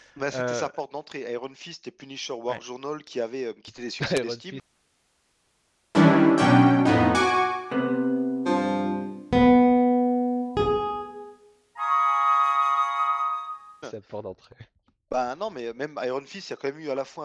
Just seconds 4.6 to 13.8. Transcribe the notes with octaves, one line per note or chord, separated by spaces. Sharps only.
D#3 E3 G3 C#4 D4 E4
B2 F#3 C#4 D4 G5
F2 A2 B3 D#4
F#4 G#5 C#6 D6
C3 B3
G2 F3
B3
G#4
F5 G#5 A#5 B5 C#6 D#6